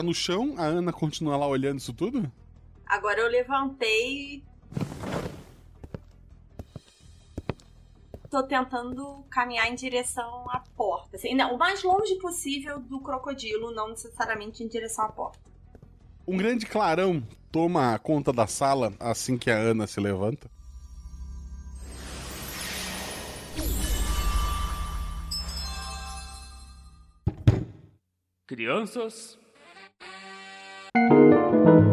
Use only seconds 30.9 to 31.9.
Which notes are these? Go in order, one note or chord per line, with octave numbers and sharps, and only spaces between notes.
A#3 F#5 C7
D3 B3 D#4 F4 G#4 A#4
F4 A4 D5
A3 D#4 B4
E3 G#3 D#4 A4 B4
G#2